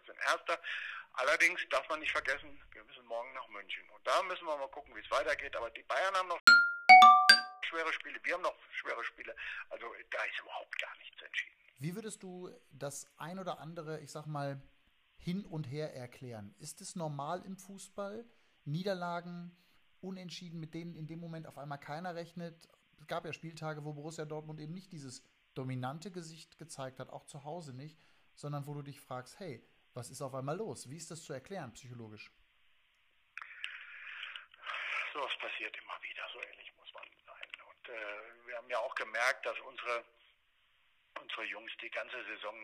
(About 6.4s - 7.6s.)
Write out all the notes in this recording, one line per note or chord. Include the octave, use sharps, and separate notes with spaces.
F6
F#5
D6
G6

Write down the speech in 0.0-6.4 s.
sind Erster. Allerdings darf man nicht vergessen, wir müssen morgen nach München. Und da müssen wir mal gucken, wie es weitergeht. Aber die Bayern haben noch